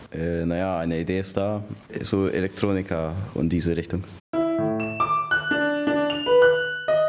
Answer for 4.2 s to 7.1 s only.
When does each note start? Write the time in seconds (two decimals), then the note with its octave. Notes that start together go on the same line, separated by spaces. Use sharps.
4.33 E4
4.58 A2
4.80 E7
5.00 D6
5.31 F#6
5.51 D4
5.87 D4
6.10 F7
6.26 B4
6.42 F#6
6.88 D#5